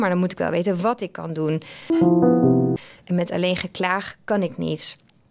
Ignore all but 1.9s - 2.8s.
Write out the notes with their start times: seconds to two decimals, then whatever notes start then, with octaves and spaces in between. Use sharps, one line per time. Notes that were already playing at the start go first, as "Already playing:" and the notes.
Already playing: E4
2.01 F3
2.22 B3
2.43 C3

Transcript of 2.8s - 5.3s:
En met alleen geklaag kan ik niets.